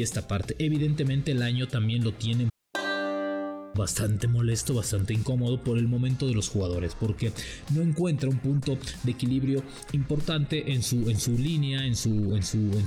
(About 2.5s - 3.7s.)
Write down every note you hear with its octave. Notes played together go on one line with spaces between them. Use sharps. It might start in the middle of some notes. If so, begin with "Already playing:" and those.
G2 D4 G4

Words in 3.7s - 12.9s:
bastante molesto, bastante incómodo por el momento de los jugadores, porque no encuentra un punto de equilibrio importante en su, en su línea, en su, en, su, en